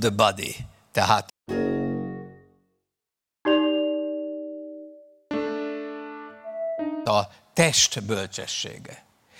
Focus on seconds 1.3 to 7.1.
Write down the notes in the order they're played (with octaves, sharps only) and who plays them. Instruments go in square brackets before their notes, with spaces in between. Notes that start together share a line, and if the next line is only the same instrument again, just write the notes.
[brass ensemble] F#1 [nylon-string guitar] F#4 G#4 A#4
[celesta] D#4 G4 D5 F7
[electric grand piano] A3 D4
[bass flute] E5
[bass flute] D4 [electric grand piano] D#4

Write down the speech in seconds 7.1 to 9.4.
a test bölcsessége.